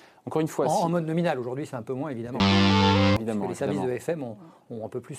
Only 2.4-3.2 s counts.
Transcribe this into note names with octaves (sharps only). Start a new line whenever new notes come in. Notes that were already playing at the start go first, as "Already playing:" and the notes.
Already playing: G2
F4
A4
A4
C5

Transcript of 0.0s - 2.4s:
encore une fois. En, mode nominal, aujourd'hui, c'est un peu moins, évidemment.